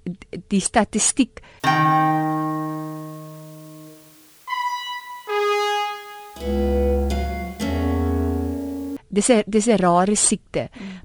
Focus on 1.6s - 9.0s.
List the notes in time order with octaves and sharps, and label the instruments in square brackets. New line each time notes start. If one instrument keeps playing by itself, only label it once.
[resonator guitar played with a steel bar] D#3 G5
[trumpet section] B5
G#4
[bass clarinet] C#2 [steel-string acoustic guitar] B3 E4
[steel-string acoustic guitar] F#3 F5
[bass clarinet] E2 [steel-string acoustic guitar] A3 A#3 C#4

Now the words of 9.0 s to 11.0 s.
dis 'n dis 'n rare siekte, mm.